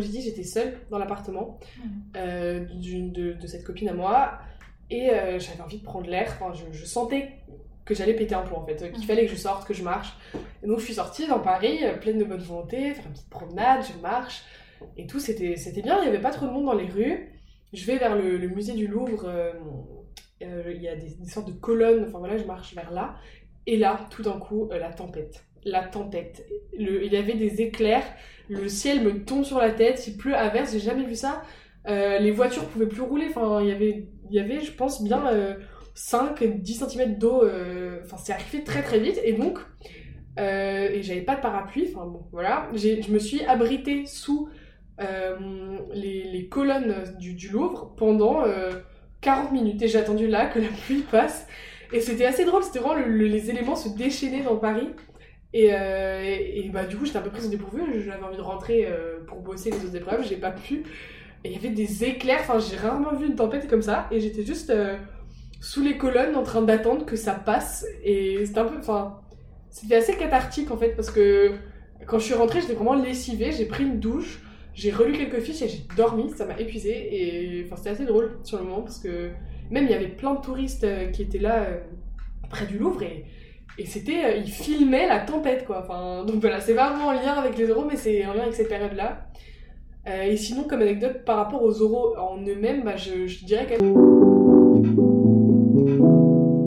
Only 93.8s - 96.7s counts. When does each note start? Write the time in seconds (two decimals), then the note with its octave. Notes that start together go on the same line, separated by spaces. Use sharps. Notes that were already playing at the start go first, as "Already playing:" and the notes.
Already playing: G3
93.95 B3 D4 F#4
94.21 G3
94.46 B3 D4 F#4
94.72 A2
94.98 G3 B3
95.23 A2
95.49 G3 B3
95.74 C#3
95.99 E3 B3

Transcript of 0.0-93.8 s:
j'ai dit, j'étais seule dans l'appartement de cette copine à moi, et euh, j'avais envie de prendre l'air, enfin, je, je sentais que j'allais péter un plomb en fait, qu'il Mhm. fallait que je sorte, que je marche. Et donc je suis sortie dans Paris, euh, pleine de bonne volonté, faire une petite promenade, je marche, et tout, c'était c'était bien, il y avait pas trop de monde dans les rues. Je vais vers le, le musée du Louvre, euh, il y a des, des sortes de colonnes, enfin voilà, je marche vers là, et là, tout d'un coup, la tempête. La tempête. Le, il y avait des éclairs, le ciel me tombe sur la tête, il pleut à verse, j'ai jamais vu ça. Euh, les voitures pouvaient plus rouler, enfin, il y avait, y avait, je pense, bien euh, 5-10 cm d'eau, euh, enfin, c'est arrivé très très vite, et donc, euh, et j'avais pas de parapluie, enfin bon, voilà, je me suis abritée sous les, colonnes du, Louvre pendant euh, 40 minutes, et j'ai attendu là que la pluie passe, et c'était assez drôle, c'était vraiment le- le- les éléments se déchaînaient dans Paris. Et, bah du coup j'étais un peu prise au dépourvu, j'avais envie de rentrer pour bosser les autres épreuves, j'ai pas pu. Et il y avait des éclairs, enfin j'ai rarement vu une tempête comme ça, et j'étais juste euh, sous les colonnes en train d'attendre que ça passe, et c'était un peu, enfin, c'était assez cathartique en fait, parce que quand je suis rentrée j'étais vraiment lessivée, j'ai pris une douche, j'ai relu quelques fiches et j'ai dormi, ça m'a épuisée, et enfin c'était assez drôle sur le moment, parce que même il y avait plein de touristes euh, qui étaient là euh, près du Louvre, et et c'était, ils filmaient la tempête, quoi. Enfin, donc voilà, c'est vraiment en lien avec les euros, mais c'est en lien avec cette période-là. Euh, et sinon, comme anecdote, par rapport aux euros en eux-mêmes, bah, je, dirais quand